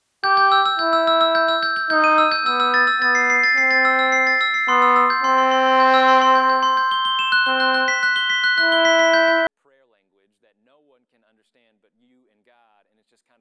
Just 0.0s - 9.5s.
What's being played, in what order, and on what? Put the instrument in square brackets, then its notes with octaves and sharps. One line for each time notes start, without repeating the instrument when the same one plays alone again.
[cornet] G4 [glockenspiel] G6
[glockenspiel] G6
E6
E6
[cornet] E4 [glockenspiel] G6
[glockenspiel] E6
E6
E6
G6
E6
G6
G6
[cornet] D#4 [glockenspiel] G6
[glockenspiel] D#7
E6
G6
[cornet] B3 [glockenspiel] E6
[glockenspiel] E6
A6
E6
[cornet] B3 [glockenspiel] A6
[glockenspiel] C7
C7
A6
[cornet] C4 [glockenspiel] C7
[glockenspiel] A6
E6
E6
C7
A6
E6
C7
[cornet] B3 [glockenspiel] C6
[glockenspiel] E6
E6
G6
[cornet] C4 [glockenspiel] C6
[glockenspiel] C6
C6
C6
G6
E6
C6
C6
G6
G6
C6
G6
G7
G7
E7
F#6
[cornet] C4 [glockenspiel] G7
[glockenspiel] F#6
F#6
B6
F#6
G7
B6
F#6
[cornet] E4 [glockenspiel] F#6
[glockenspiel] G7
B6
B6
G6
G6